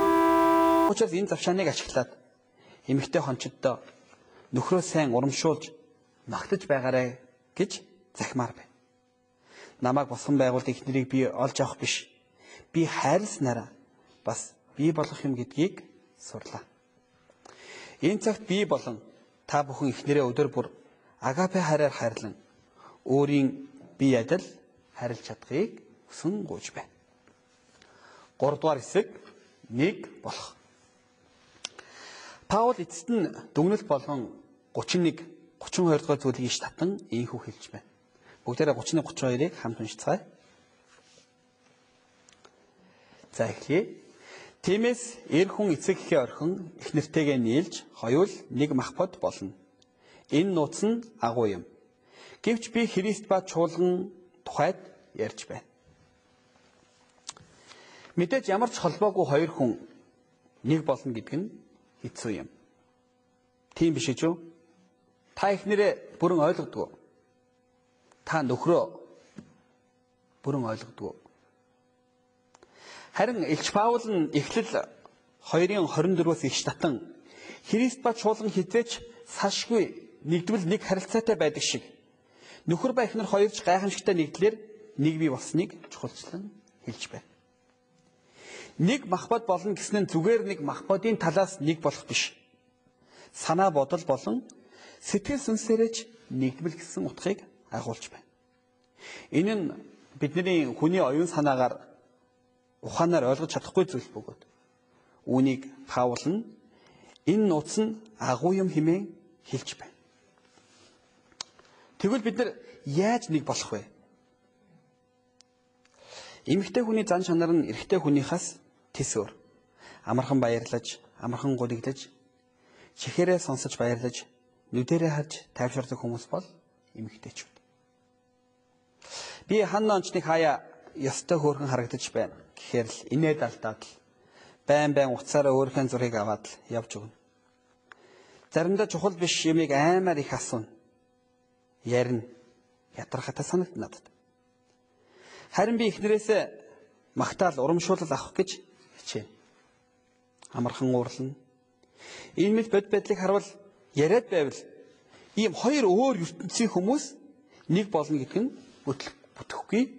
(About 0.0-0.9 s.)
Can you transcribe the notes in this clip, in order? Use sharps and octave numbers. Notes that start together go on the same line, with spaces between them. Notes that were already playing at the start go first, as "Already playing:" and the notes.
Already playing: E4 G4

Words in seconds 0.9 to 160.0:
учраас энэ завшааныг ашиглаад эмэгтэй хончиддоо нөхрөө сайн урамшуулж магтаж байгаарэ гэж захимаар байна. Намайг босон байгуулт ихнэрийг би олж авах биш. Би хайрласнараа бас би болох юм гэдгийг сурлаа. Энэ цагт би болон та бүхэн ихнэрээ өдөр бүр агапе хараар хайрлан өөрийн бие адил харилж чадахыг хүсэн гуйж байна. 3 дугаар хэсэг 1 болох. Паул эцэст нь дүгнэлт болгон 31 32 дугаар зүйлийг иш татан ийхүү хэлж байна. Бүгдээрээ 31 32-ыг хамт уншицгаая. За эхлэе. Тиймээс эр хүн эцэг эхийн орхин их нэртэйгээ нийлж хоёул нэг махбод болно. Энэ нууц нь агуу юм. Гэвч би Христ ба чуулган тухайд ярьж байна. Мэдээж ямар ч холбоогүй хоёр хүн нэг болно гэдэг нь хэцүү юм. Тийм биш үү? Та ихнэрээ бүрэн ойлгодгоо. Та нөхрөө бүрэн ойлгодгоо. Харин Илч Паул нь Эхлэл 2-ын 24-өөс их татан Христ ба чуулган хизээч сашгүй нэгдвэл нэг харилцаатай байдаг шиг нөхөр ба эхнэр хоёрч гайхамшигтай нэгдлэр нэг бий болсныг чухалчлан хэлж байна. Нэг махбод болно гэсэн нь зүгээр нэг махбодын талаас нэг болох биш. Санаа бодол болон сэтгэл сүнсээрэж нэгдвэл гэсэн утгыг агуулж байна. Энэ нь бидний хүний оюун санаагаар ухаанаар ойлгож чадахгүй зүйл бөгөөд үүнийг Паул нь энэ нууц нь агуу юм хэмээн хэлж байна. Тэгвэл бид нар яаж нэг болох вэ? Эмэгтэй хүний зан чанар нь эрэгтэй хүнийхээс тис өөр. Амархан баярлаж, амархан гуйглаж, чихээрээ сонсож баярлаж, нүдэрээ харж тайвширдаг хүмүүс бол эмэгтэйчүүд. Би ханна онцны хаяа ёстой хөөрхөн харагдаж байна. Гэхдээ л инээд алдаад л байн байн уцаараа өөрхөн зургийг аваад л явж өгнө. Заримдаа чухал биш юмыг аймаар их асууна ярина. Ядрахатай санагд надад. Харин би эхнэрээсээ магтаал урамшуулал авах гэж хичээнэ. Амархан уурлана. Энэ мэд бод байдлыг харвал яриад байвал ийм хоёр өөр ертөнцийн хүмүүс нэг болно гэдэг нь бүтэхгүй